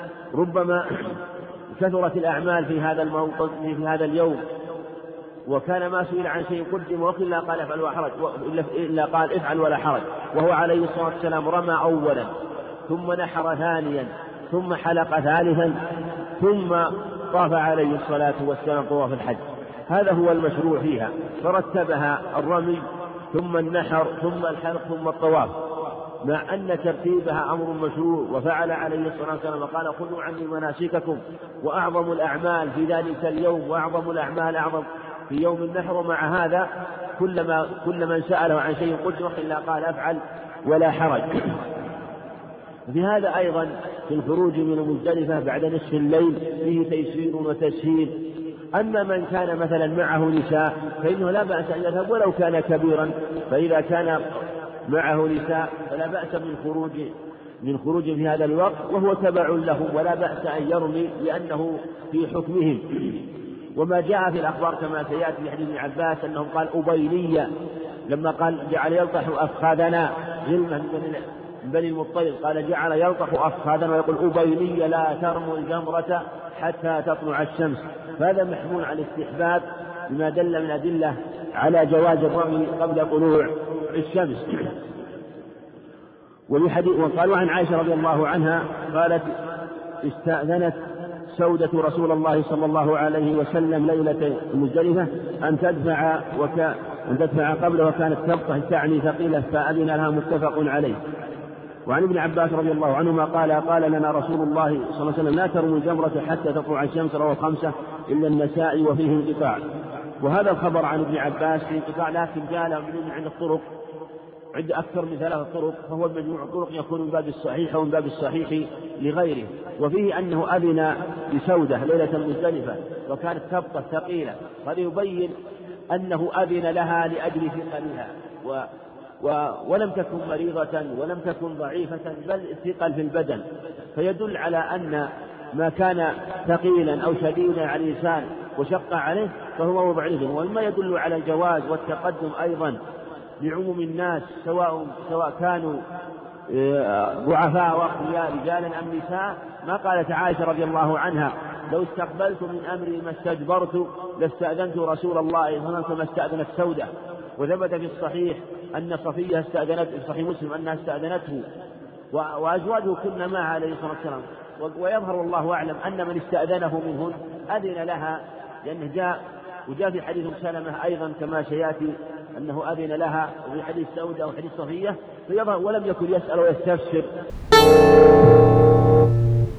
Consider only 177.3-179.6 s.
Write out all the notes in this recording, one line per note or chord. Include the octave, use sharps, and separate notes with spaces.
F#2 D#3 A4
A#2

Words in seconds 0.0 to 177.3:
ربما كثرت الأعمال في هذا الموقف في هذا اليوم. وكان ما سئل عن شيء قدم وقيل لا قال افعل ولا حرج إلا قال افعل ولا حرج. وهو عليه الصلاة والسلام رمى أولا ثم نحر ثانيا ثم حلق ثالثا ثم طاف عليه الصلاة والسلام طواف الحج. هذا هو المشروع فيها. فرتبها الرمي ثم النحر ثم الحلق ثم الطواف. مع أن ترتيبها أمر مشروع وفعل عليه الصلاة والسلام وقال خذوا عني مناسككم وأعظم الأعمال في ذلك اليوم وأعظم الأعمال أعظم في يوم النحر. ومع هذا كلما كل من سأله عن شيء قلت إلا قال أفعل ولا حرج. في هذا أيضا في الخروج من المزدلفة بعد نصف الليل فيه تيسير وتسهيل. أما من كان مثلا معه نساء فإنه لا بأس أن يذهب ولو كان كبيرا فإذا كان معه نساء فلا بأس من خروج من خروج في هذا الوقت وهو تبع له ولا بأس أن يرمي لأنه في حكمهم. وما جاء في الأخبار كما سيأتي في حديث ابن عباس أنه قال أبينية لما قال جعل يلطح أفخاذنا غلمة من بني المطلب قال جعل يلطح أفخاذنا ويقول أبينية لا ترموا الجمرة حتى تطلع الشمس. فهذا محمول على الاستحباب بما دل من أدلة على جواز الرمي قبل طلوع الشمس ولحديث وقالوا عن عائشة رضي الله عنها قالت استأذنت سودة رسول الله صلى الله عليه وسلم ليلة المزدلفة أن تدفع وكا أن تدفع قبله وكانت تبطح تعني ثقيلة فأذن لها متفق عليه. وعن ابن عباس رضي الله عنهما قال قال لنا رسول الله صلى الله عليه وسلم لا ترموا الجمرة حتى تطلع الشمس رواه خمسة إلا النساء وفيه انقطاع. وهذا الخبر عن ابن عباس في انقطاع لكن جاء من عند الطرق عند أكثر من ثلاثة طرق فهو مجموع الطرق يكون من باب الصحيح أو من باب الصحيح لغيره. وفيه أنه أذن لسودة ليلة المزدلفة وكانت تبقى ثقيلة. هذا يبين أنه أذن لها لأجل ثقلها. و و ولم تكن مريضة ولم تكن ضعيفة بل ثقل في البدن. فيدل على أن ما كان ثقيلا أو شديدا على الإنسان وشق عليه فهو وضع ومما يدل على الجواز والتقدم أيضا لعموم الناس سواء سواء كانوا آه، ضعفاء واقوياء رجالا أم نساء. ما قالت عائشة رضي الله عنها لو استقبلت من أمري ما استجبرت لاستأذنت رسول الله صلى الله عليه وسلم كما استأذنت سودة. وثبت في الصحيح أن صفية استأذنت في صحيح مسلم أنها استأذنته وأزواجه كن معه عليه الصلاة والسلام. ويظهر والله أعلم أن من استأذنه منهن أذن لها لأنه جاء وجاء في حديث سلمة أيضا كما سيأتي أنه أذن لها وفي حديث سودة أو حديث صفية فيظهر ولم يكن يسأل ويستفسر